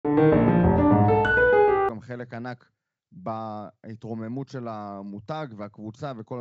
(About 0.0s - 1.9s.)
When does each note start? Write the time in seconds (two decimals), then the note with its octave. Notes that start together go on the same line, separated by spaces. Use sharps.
0.05 D3
0.17 D#3
0.32 A#1
0.48 F3
0.64 F1
0.78 D4
0.91 G#2
1.08 A4
1.25 F#6
1.37 B4
1.53 G#4
1.68 G4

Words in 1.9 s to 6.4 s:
גם חלק ענק בהתרוממות של המותג והקבוצה וכל